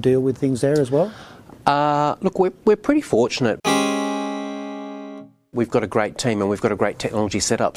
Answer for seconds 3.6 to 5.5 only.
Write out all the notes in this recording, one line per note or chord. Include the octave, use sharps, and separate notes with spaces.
G#3 C#4 G4 C5